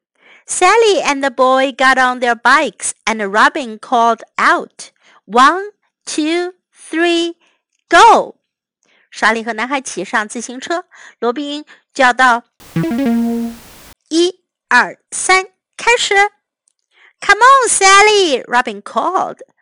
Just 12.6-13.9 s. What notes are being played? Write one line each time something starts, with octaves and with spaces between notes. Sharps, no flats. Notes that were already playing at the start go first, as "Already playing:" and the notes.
E3
E4
A#3
C#4
A#3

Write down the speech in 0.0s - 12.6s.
Sally and the boy got on their bikes, and Robin called out, "One, two, three!" Go！莎莉和男孩骑上自行车，罗宾叫道